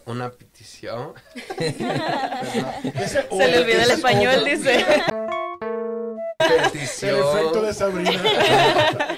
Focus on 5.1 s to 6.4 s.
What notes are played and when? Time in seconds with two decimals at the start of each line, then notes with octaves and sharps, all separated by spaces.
5.11 A3 E5
5.28 F4 C#6
5.62 A3 A#4
6.15 E5